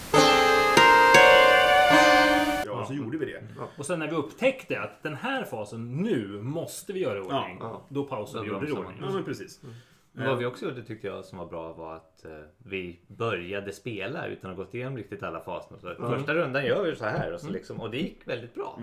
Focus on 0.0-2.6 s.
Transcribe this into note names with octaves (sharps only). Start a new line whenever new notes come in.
C4 D4 G#4 A4
A#4 C5
C#5 D5 F#5
D4 D#4 C5